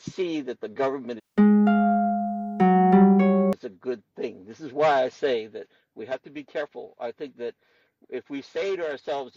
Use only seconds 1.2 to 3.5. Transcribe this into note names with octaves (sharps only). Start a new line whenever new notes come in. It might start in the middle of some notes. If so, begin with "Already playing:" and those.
G#3
F5
F#3
G3
C#5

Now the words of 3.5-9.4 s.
is a good thing. This is why I say that we have to be careful. I think that if we say to ourselves,